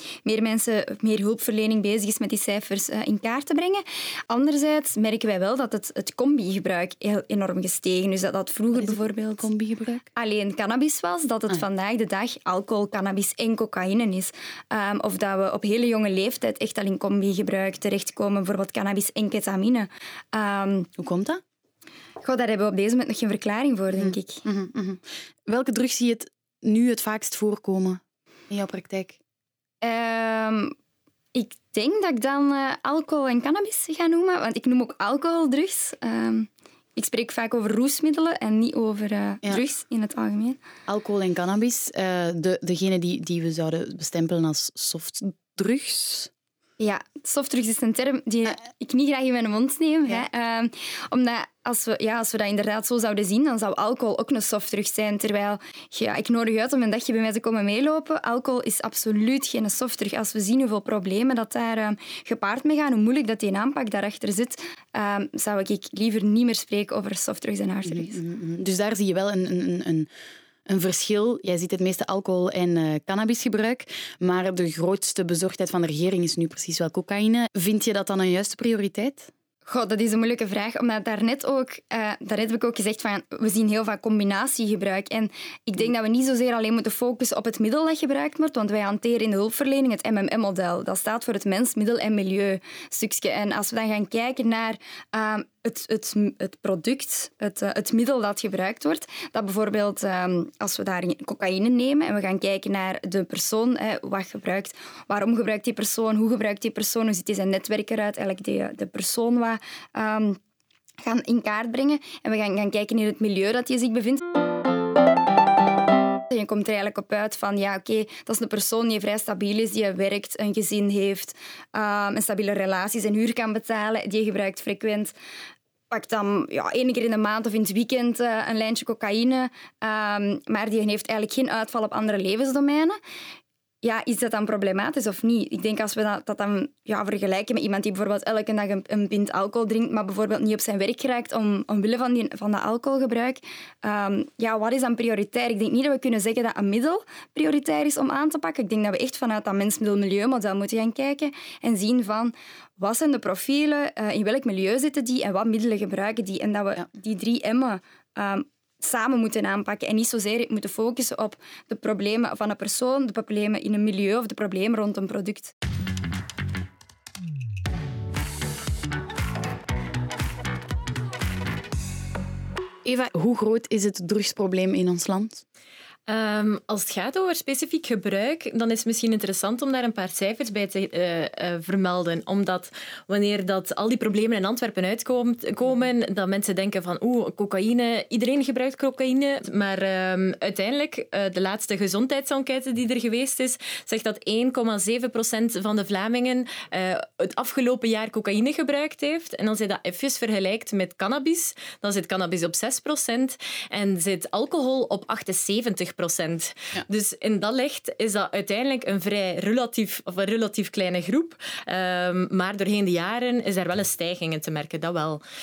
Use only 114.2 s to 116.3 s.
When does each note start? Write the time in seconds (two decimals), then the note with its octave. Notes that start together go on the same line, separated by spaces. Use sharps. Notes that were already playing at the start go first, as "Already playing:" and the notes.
Already playing: F4
114.35 F3 B3 D4
114.65 F3 C4 A4
114.96 F3 C4 D5
115.07 E5
115.17 A5
115.27 E3 G3 G5
115.37 A5
115.47 G5
115.57 E3 G3 A5
115.67 G5
115.78 G5
115.88 G3 C4 E5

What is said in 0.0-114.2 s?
meer mensen, meer hulpverlening bezig is met die cijfers in kaart te brengen. Anderzijds merken wij wel dat het, het combi-gebruik heel enorm gestegen is. Dat dat vroeger bijvoorbeeld combi-gebruik? alleen cannabis was, dat het ah. vandaag de dag alcohol, cannabis en cocaïne is. Um, of dat we op hele jonge leeftijd echt al in combi-gebruik terechtkomen, bijvoorbeeld cannabis en ketamine. Um, Ehm, Hoe komt dat? Goh, daar hebben we op deze moment nog geen verklaring voor, denk mhm. ik. Mhm, mhm. Welke drugs zie je het nu het vaakst voorkomen in jouw praktijk? Ehm, ik denk dat ik dan uh, alcohol en cannabis ga noemen, want ik noem ook alcoholdrugs. Um, ik spreek vaak over roesmiddelen en niet over uh, drugs in het algemeen. Alcohol en cannabis, uh, de, degene die, die we zouden bestempelen als softdrugs. Ja, softdrugs is een term die ik niet graag in mijn mond neem. Hè. Ehm, omdat als we, ja, als we dat inderdaad zo zouden zien, dan zou alcohol ook een softdrug zijn. Terwijl, ja, ik nodig uit om een dagje bij mij te komen meelopen. Alcohol is absoluut geen softdrug. Als we zien hoeveel problemen dat daar uh, gepaard mee gaan, hoe moeilijk dat die aanpak daarachter zit, uh, zou ik liever niet meer spreken over softdrugs en harddrugs. Mm, mm, mm. Dus daar zie je wel een, een, een een verschil. Jij ziet het meeste alcohol- en uh, cannabisgebruik, maar de grootste bezorgdheid van de regering is nu precies wel cocaïne. Vind je dat dan een juiste prioriteit? Goh, dat is een moeilijke vraag, omdat daarnet ook, uh, heb ik ook gezegd van we zien heel vaak combinatiegebruik. En ik denk dat we niet zozeer alleen moeten focussen op het middel dat gebruikt wordt, want wij hanteren in de hulpverlening het MMM-model. Dat staat voor het mens, middel en milieu stukje. En als we dan gaan kijken naar uh, het, het, het product, het, uh, het middel dat gebruikt wordt. Dat bijvoorbeeld, um, als we daar cocaïne nemen en we gaan kijken naar de persoon, wat gebruikt, waarom gebruikt die persoon, hoe gebruikt die persoon, hoe ziet die zijn netwerk eruit, eigenlijk de, de persoon wat... Um, gaan in kaart brengen. En we gaan gaan kijken in het milieu dat je zich bevindt.